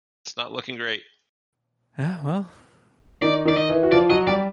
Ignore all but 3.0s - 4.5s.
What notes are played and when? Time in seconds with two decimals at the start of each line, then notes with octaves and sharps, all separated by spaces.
3.22 D#3 D#4 D5
3.45 D#3 D#4 D5
3.57 D#5
3.69 E3 E4
3.83 F#4
3.92 F3 F4 D5
4.10 F#3 F#4 D#5
4.27 G3 G4 D5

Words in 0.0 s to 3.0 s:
it's not looking great. Yeah. Well,